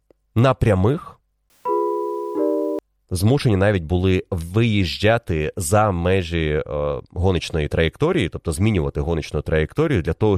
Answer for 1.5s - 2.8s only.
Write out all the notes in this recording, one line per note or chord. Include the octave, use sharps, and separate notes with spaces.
F4 G#4 B4 B5
D#4 G4 A#4 D5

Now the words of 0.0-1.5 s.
на прямих